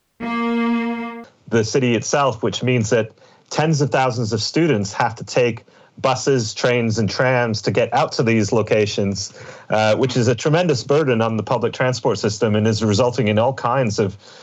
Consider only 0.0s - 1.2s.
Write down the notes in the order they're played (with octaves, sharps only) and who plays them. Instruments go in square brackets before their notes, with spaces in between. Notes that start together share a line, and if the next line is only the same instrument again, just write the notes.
[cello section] A#3